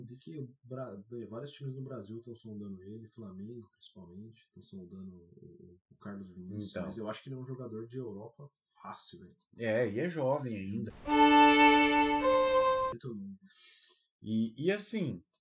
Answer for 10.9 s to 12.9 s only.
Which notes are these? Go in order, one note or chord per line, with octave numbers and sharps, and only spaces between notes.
D4 A4
C5